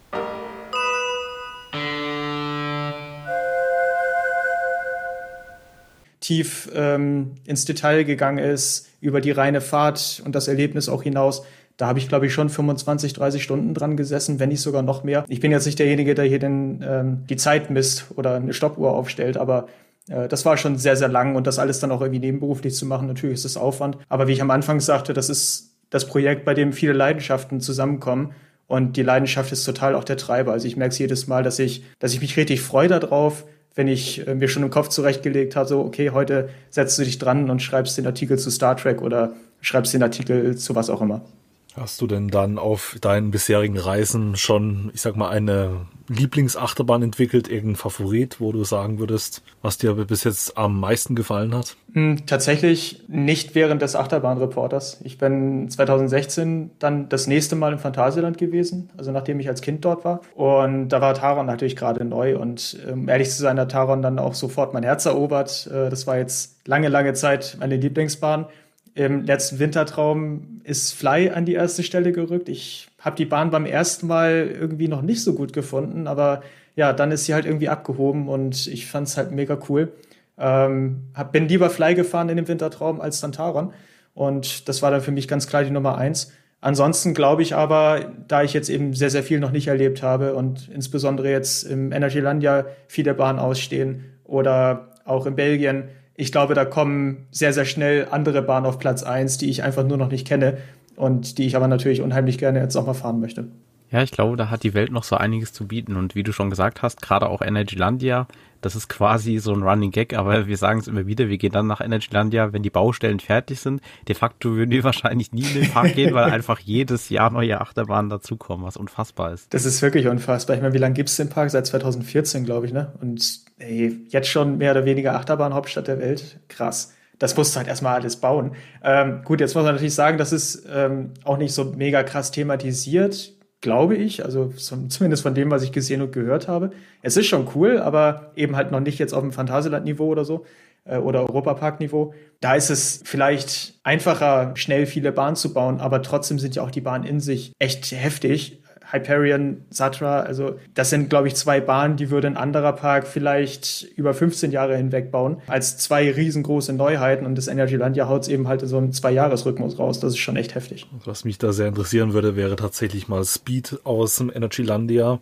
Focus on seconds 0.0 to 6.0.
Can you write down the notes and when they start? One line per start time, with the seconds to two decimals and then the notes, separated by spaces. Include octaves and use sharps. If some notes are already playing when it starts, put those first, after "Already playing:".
0.13 A1 G3 A#4
0.73 B4 D#6 E7
1.74 D3
3.26 C5 F5 F#6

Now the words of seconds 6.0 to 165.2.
tief ähm, ins Detail gegangen ist, über die reine Fahrt und das Erlebnis auch hinaus. Da habe ich, glaube ich, schon 25, 30 Stunden dran gesessen, wenn nicht sogar noch mehr. Ich bin jetzt nicht derjenige, der hier den, ähm, die Zeit misst oder eine Stoppuhr aufstellt, aber äh, das war schon sehr, sehr lang und das alles dann auch irgendwie nebenberuflich zu machen, natürlich ist das Aufwand. Aber wie ich am Anfang sagte, das ist das Projekt, bei dem viele Leidenschaften zusammenkommen. Und die Leidenschaft ist total auch der Treiber. Also ich merke es jedes Mal, dass ich, dass ich mich richtig freue darauf, wenn ich äh, mir schon im Kopf zurechtgelegt habe, so, okay, heute setzt du dich dran und schreibst den Artikel zu Star Trek oder schreibst den Artikel zu was auch immer. Hast du denn dann auf deinen bisherigen Reisen schon, ich sag mal, eine Lieblingsachterbahn entwickelt, irgendein Favorit, wo du sagen würdest, was dir bis jetzt am meisten gefallen hat? Hm, tatsächlich nicht während des Achterbahnreporters. Ich bin 2016 dann das nächste Mal im Phantasialand gewesen, also nachdem ich als Kind dort war. Und da war Taron natürlich gerade neu und um ehrlich zu sein, hat Taron dann auch sofort mein Herz erobert. Äh, das war jetzt lange, lange Zeit meine Lieblingsbahn. Im letzten Wintertraum ist Fly an die erste Stelle gerückt. Ich habe die Bahn beim ersten Mal irgendwie noch nicht so gut gefunden, aber ja, dann ist sie halt irgendwie abgehoben und ich fand es halt mega cool. Ähm, hab, bin lieber Fly gefahren in dem Wintertraum als Santaron und das war dann für mich ganz klar die Nummer eins. Ansonsten glaube ich aber, da ich jetzt eben sehr, sehr viel noch nicht erlebt habe und insbesondere jetzt im Energylandia viele Bahnen ausstehen oder auch in Belgien, ich glaube, da kommen sehr, sehr schnell andere Bahnen auf Platz 1, die ich einfach nur noch nicht kenne und die ich aber natürlich unheimlich gerne jetzt auch mal fahren möchte. Ja, ich glaube, da hat die Welt noch so einiges zu bieten. Und wie du schon gesagt hast, gerade auch Energylandia, das ist quasi so ein Running Gag, aber wir sagen es immer wieder, wir gehen dann nach Energylandia, wenn die Baustellen fertig sind. De facto würden wir wahrscheinlich nie in den Park gehen, weil einfach jedes Jahr neue Achterbahnen dazukommen, was unfassbar ist. Das ist wirklich unfassbar. Ich meine, wie lange gibt es den Park? Seit 2014, glaube ich, ne? Und ey, jetzt schon mehr oder weniger Achterbahn-Hauptstadt der Welt. Krass das musst du halt erstmal alles bauen. Ähm, gut, jetzt muss man natürlich sagen, das ist ähm, auch nicht so mega krass thematisiert glaube ich, also zumindest von dem, was ich gesehen und gehört habe. Es ist schon cool, aber eben halt noch nicht jetzt auf dem Phantasialand-Niveau oder so äh, oder Europapark-Niveau. Da ist es vielleicht einfacher, schnell viele Bahnen zu bauen, aber trotzdem sind ja auch die Bahnen in sich echt heftig. Hyperion, Satra, also das sind, glaube ich, zwei Bahnen, die würde ein anderer Park vielleicht über 15 Jahre hinweg bauen, als zwei riesengroße Neuheiten und das Energylandia haut es eben halt so einen Zwei-Jahres-Rhythmus raus. Das ist schon echt heftig. Was mich da sehr interessieren würde, wäre tatsächlich mal Speed aus dem Energylandia.